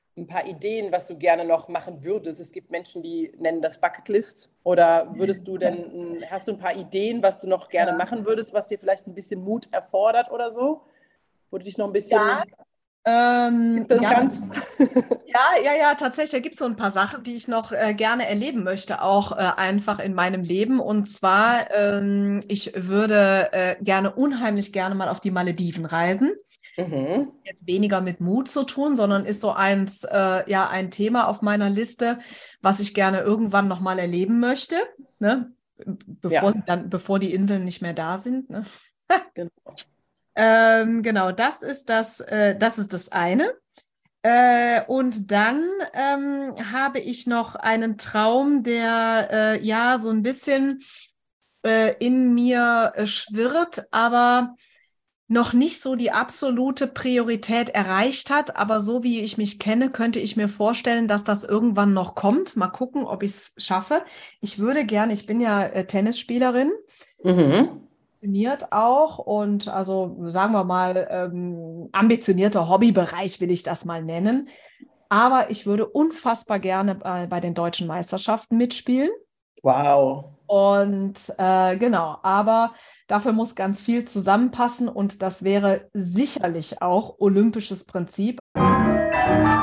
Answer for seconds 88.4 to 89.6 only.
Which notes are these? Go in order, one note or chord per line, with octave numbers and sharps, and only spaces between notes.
G1 F#3 G5 C6 D#6
D2 G#6
E4 D#5
F#5 G5 B5 A6 B6 E7
D1 D#4 G5 D#6 G#6
G5 A5 D6 E6 A6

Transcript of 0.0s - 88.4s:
ein paar Ideen, was du gerne noch machen würdest. Es gibt Menschen, die nennen das Bucketlist. Oder würdest du denn, hast du ein paar Ideen, was du noch gerne machen würdest, was dir vielleicht ein bisschen Mut erfordert oder so? Wo du dich noch ein bisschen. Ja. Ähm, ja, ja, ja, ja, tatsächlich. Da gibt es so ein paar Sachen, die ich noch äh, gerne erleben möchte, auch äh, einfach in meinem Leben. Und zwar, ähm, ich würde äh, gerne, unheimlich gerne mal auf die Malediven reisen. Mhm. Jetzt weniger mit Mut zu tun, sondern ist so eins, äh, ja, ein Thema auf meiner Liste, was ich gerne irgendwann nochmal erleben möchte, ne? bevor, ja. dann, bevor die Inseln nicht mehr da sind. Ne? genau. ähm, genau, das ist das, äh, das ist das eine. Äh, und dann ähm, habe ich noch einen Traum, der äh, ja so ein bisschen äh, in mir äh, schwirrt, aber noch nicht so die absolute Priorität erreicht hat. Aber so wie ich mich kenne, könnte ich mir vorstellen, dass das irgendwann noch kommt. Mal gucken, ob ich es schaffe. Ich würde gerne, ich bin ja äh, Tennisspielerin. Mhm. Ambitioniert auch und also sagen wir mal ähm, ambitionierter Hobbybereich will ich das mal nennen. Aber ich würde unfassbar gerne bei, bei den deutschen Meisterschaften mitspielen. Wow. Und äh, genau, aber dafür muss ganz viel zusammenpassen und das wäre sicherlich auch olympisches Prinzip,